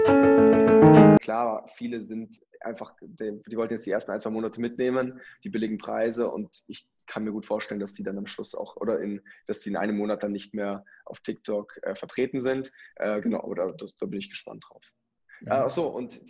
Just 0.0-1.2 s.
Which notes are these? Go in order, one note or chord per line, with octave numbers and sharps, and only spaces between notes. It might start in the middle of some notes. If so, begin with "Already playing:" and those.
Already playing: A4
C#4
A4
A3
A3
A3
D#3
G#3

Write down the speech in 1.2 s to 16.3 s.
klar, viele sind einfach, die, wollten jetzt die ersten ein, zwei Monate mitnehmen, die billigen Preise und ich kann mir gut vorstellen, dass die dann am Schluss auch oder in, dass die in einem Monat dann nicht mehr auf TikTok äh, vertreten sind. Äh, genau, oder das, da bin ich gespannt drauf. Ja. Achso, und